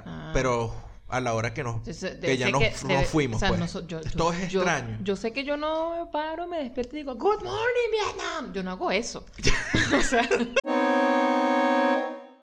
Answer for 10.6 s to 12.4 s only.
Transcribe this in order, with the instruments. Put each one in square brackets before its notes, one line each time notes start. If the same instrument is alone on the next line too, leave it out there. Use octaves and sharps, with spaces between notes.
[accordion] B3 C4 D#4 C#5